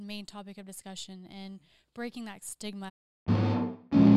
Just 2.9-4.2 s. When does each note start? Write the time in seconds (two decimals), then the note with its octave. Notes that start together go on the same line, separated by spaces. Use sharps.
3.28 G#2 F#3 B3
3.92 A#2 F3 G#3 C#4